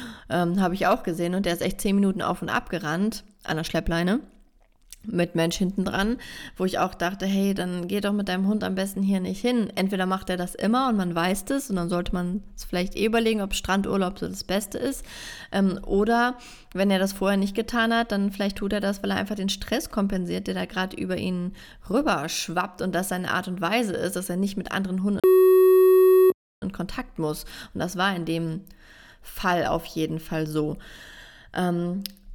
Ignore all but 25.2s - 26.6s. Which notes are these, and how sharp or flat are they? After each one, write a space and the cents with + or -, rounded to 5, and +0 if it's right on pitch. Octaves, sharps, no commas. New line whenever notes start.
F#4 +15